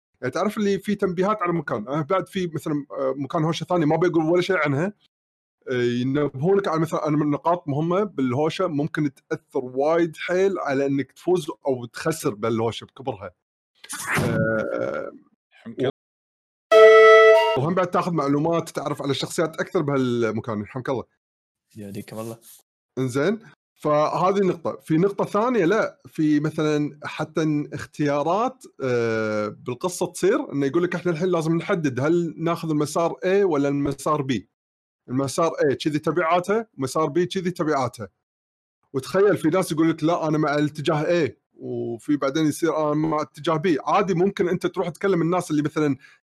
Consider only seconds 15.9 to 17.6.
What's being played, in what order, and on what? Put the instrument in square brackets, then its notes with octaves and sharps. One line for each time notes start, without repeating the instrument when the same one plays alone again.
[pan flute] A4 [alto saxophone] E5
[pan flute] A#5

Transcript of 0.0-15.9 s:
يعني تعرف اللي في تنبيهات على المكان آه، بعد في مثلا آه، مكان هوشة ثاني ما بيقول ولا شيء عنها. آه، ينبهونك على مثلا أنا من نقاط مهمة بالهوشة ممكن تأثر وايد حيل على إنك تفوز أو تخسر بالهوشة بكبرها. الله.